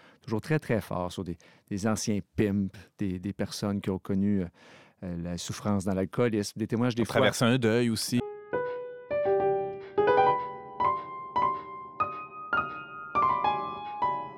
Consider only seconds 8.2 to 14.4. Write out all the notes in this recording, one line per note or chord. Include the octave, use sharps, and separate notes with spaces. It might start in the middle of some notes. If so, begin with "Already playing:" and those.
Already playing: G#4
B4
D5
G4
G4
G#4
B4
G5
B5
B5
C6
B5
C6
D#6
F6
D#6
D6
C6
B5
G#5
B5